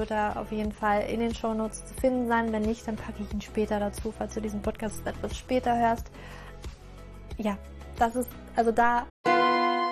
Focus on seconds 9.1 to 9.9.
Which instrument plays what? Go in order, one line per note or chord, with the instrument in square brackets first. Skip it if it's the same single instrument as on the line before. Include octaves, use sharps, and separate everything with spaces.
[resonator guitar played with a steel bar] B3 F4 [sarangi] C6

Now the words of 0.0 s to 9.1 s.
wird er auf jeden Fall in den Show Notes zu finden sein. Wenn nicht, dann packe ich ihn später dazu, falls du diesen Podcast etwas später hörst. Ja, das ist, also da